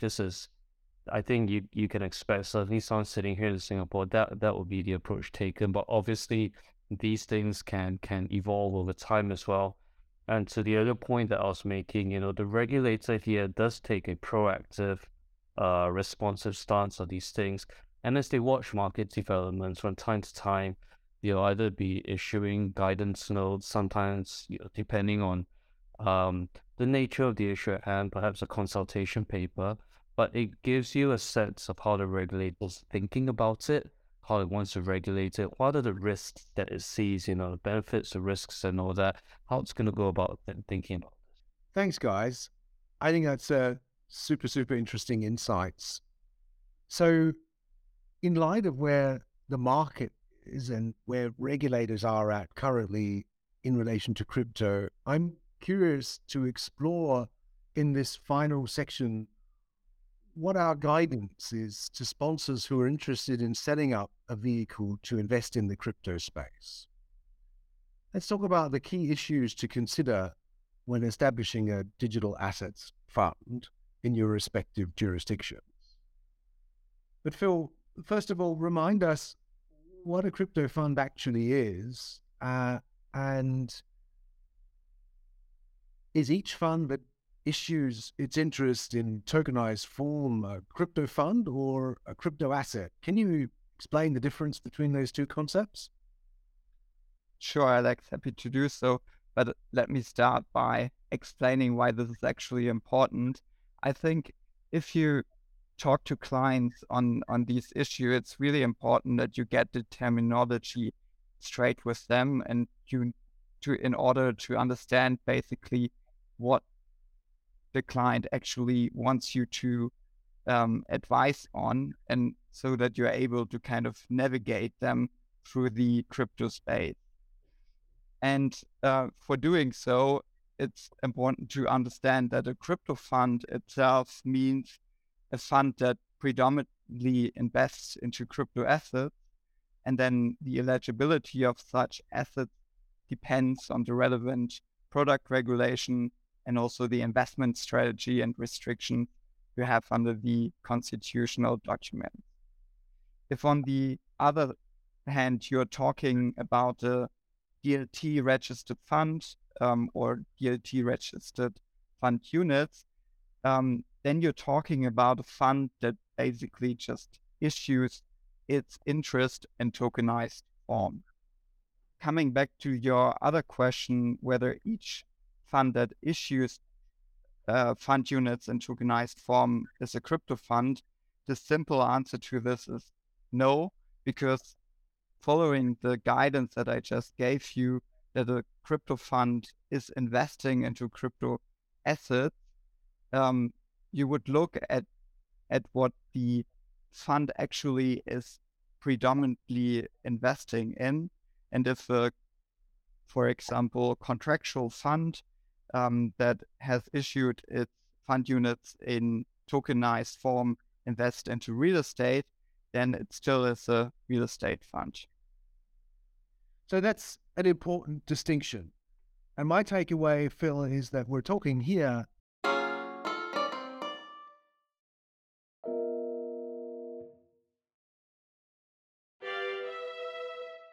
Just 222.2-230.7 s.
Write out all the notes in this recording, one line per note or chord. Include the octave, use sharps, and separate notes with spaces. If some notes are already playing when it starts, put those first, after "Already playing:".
F#3 A#3 C#4 F4 G#4
F4 A4
C#4 D5
C4
D5
B3 F4 A#4 D#5 E5
G4 B4 D5 F5
E5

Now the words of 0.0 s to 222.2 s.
This is I think you you can expect certainly someone sitting here in Singapore that that will be the approach taken. But obviously, these things can can evolve over time as well. And to the other point that I was making, you know, the regulator here does take a proactive, uh, responsive stance on these things. And as they watch market developments from time to time, they'll either be issuing guidance notes, sometimes you know, depending on um, the nature of the issue at hand, perhaps a consultation paper but it gives you a sense of how the regulator's thinking about it, how it wants to regulate it, what are the risks that it sees, you know, the benefits, the risks, and all that, how it's going to go about thinking about this. Thanks, guys. I think that's a super, super interesting insights. So, in light of where the market is and where regulators are at currently in relation to crypto, I'm curious to explore in this final section what our guidance is to sponsors who are interested in setting up a vehicle to invest in the crypto space. Let's talk about the key issues to consider when establishing a digital assets fund in your respective jurisdictions. But Phil, first of all, remind us what a crypto fund actually is, uh, and is each fund that issues its interest in tokenized form a crypto fund or a crypto asset. Can you explain the difference between those two concepts? Sure, Alex, happy to do so. But let me start by explaining why this is actually important. I think if you talk to clients on, on these issues, it's really important that you get the terminology straight with them and you to in order to understand basically what the client actually wants you to um, advise on, and so that you're able to kind of navigate them through the crypto space. And uh, for doing so, it's important to understand that a crypto fund itself means a fund that predominantly invests into crypto assets. And then the eligibility of such assets depends on the relevant product regulation and also the investment strategy and restriction you have under the constitutional document. If on the other hand, you're talking about a DLT registered fund um, or DLT registered fund units, um, then you're talking about a fund that basically just issues its interest in tokenized form. Coming back to your other question, whether each fund that issues uh, fund units in tokenized form is a crypto fund? The simple answer to this is no, because following the guidance that I just gave you, that a crypto fund is investing into crypto assets, um, you would look at at what the fund actually is predominantly investing in, and if a, for example, contractual fund um, that has issued its fund units in tokenized form invest into real estate, then it still is a real estate fund. So that's an important distinction. And my takeaway, Phil, is that we're talking here